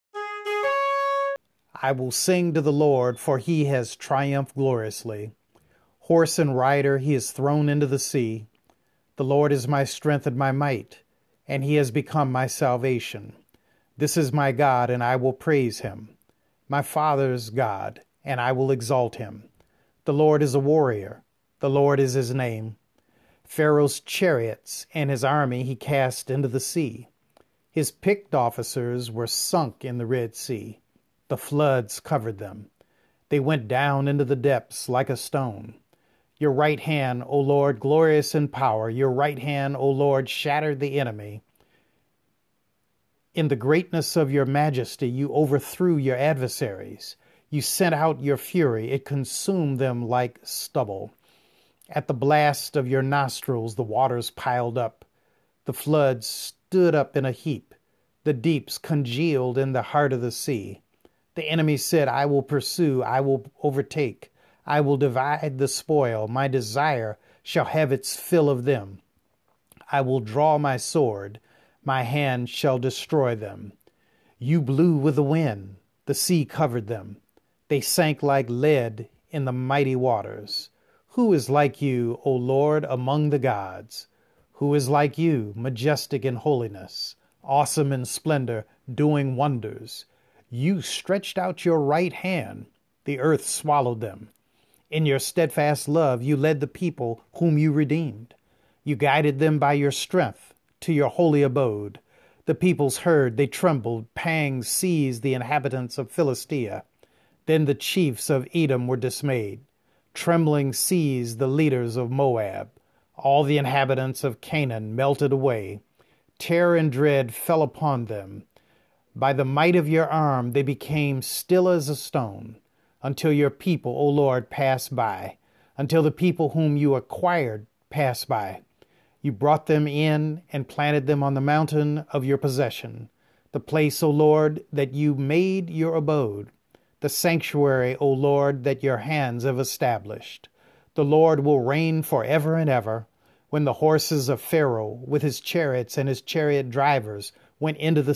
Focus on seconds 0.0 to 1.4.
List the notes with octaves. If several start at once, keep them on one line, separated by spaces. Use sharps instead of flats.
G#4
G#4
C#5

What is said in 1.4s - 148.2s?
I will sing to the Lord, for he has triumphed gloriously. Horse and rider he is thrown into the sea. The Lord is my strength and my might and he has become my salvation. This is my God, and I will praise him. My Father's God, and I will exalt him. The Lord is a warrior, the Lord is his name. Pharaoh's chariots and his army he cast into the sea. His picked officers were sunk in the Red Sea. The floods covered them. They went down into the depths like a stone. Your right hand, O Lord, glorious in power, your right hand, O Lord, shattered the enemy. In the greatness of your majesty, you overthrew your adversaries. You sent out your fury, it consumed them like stubble. At the blast of your nostrils, the waters piled up. The floods stood up in a heap. The deeps congealed in the heart of the sea. The enemy said, I will pursue, I will overtake. I will divide the spoil. My desire shall have its fill of them. I will draw my sword. My hand shall destroy them. You blew with the wind. The sea covered them. They sank like lead in the mighty waters. Who is like you, O Lord, among the gods? Who is like you, majestic in holiness, awesome in splendor, doing wonders? You stretched out your right hand. The earth swallowed them. In your steadfast love, you led the people whom you redeemed. You guided them by your strength to your holy abode. The peoples heard, they trembled, pangs seized the inhabitants of Philistia. Then the chiefs of Edom were dismayed. Trembling seized the leaders of Moab. All the inhabitants of Canaan melted away. Terror and dread fell upon them. By the might of your arm they became still as a stone, until your people, O Lord, pass by, until the people whom you acquired pass by. You brought them in and planted them on the mountain of your possession, the place, O Lord, that you made your abode the sanctuary, O Lord, that your hands have established. The Lord will reign forever and ever. When the horses of Pharaoh, with his chariots and his chariot drivers, went into the